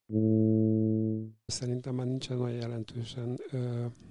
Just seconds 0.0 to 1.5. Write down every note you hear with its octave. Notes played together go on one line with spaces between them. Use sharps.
A2